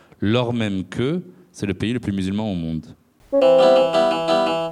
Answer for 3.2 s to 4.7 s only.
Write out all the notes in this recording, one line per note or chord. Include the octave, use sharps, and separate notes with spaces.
C#4
E3 C4
G3 B3 E4
E3
G3 B3 E4
E3
G3 B3 E4
E3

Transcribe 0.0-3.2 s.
lors même que c'est le pays le plus musulman au monde.